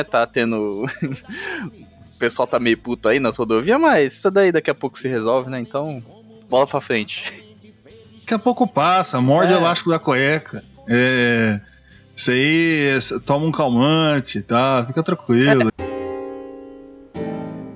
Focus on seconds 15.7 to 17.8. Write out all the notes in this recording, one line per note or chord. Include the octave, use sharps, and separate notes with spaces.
C#4 D#4 G4 G#4 A#4 C5
A2 C3 E3 G3 D#4 A4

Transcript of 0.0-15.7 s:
Tá tendo. o pessoal tá meio puto aí nas rodovias, mas isso daí daqui a pouco se resolve, né? Então, bola pra frente. Daqui a pouco passa, morde É. o elástico da cueca. É. Isso aí, toma um calmante, tá? Fica tranquilo.